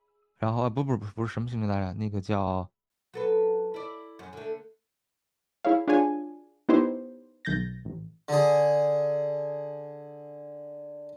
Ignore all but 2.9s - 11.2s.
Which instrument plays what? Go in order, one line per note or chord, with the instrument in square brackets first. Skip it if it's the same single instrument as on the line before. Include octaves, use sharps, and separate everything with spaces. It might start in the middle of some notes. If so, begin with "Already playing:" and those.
[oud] F#3 A4 B4
E4 D5
F#2
D3 A3
[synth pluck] E4 G#4 C#5 F5
D4 F4 F#4 G#4 C#5 G#5
B3 D#4 E4 G4 C5 C#5
B1 D#3 G6 A6 A#6
A1
[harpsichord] D3 G#4